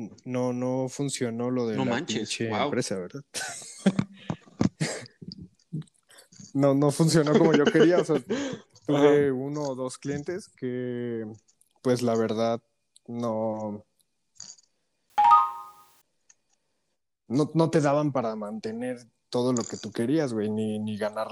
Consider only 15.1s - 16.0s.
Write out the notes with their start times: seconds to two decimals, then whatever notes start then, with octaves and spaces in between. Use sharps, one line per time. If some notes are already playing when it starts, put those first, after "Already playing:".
15.18 G#5
15.24 A#5
15.31 D#6
15.37 C6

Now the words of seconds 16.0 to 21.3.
no, no te daban para mantener todo lo que tú querías, güey, ni, ni ganar